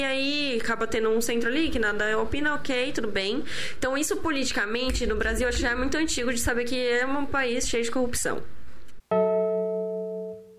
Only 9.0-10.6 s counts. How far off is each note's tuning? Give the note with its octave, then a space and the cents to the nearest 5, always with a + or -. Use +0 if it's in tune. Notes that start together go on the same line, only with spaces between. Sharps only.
F#3 +0 A4 +0 E5 -35